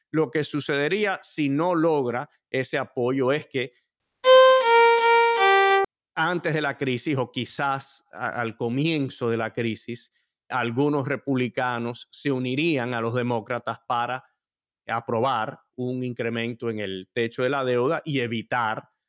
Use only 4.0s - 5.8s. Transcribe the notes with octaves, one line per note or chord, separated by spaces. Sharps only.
C5
A#4
A#4
G4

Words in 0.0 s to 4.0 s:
Lo que sucedería si no logra ese apoyo es que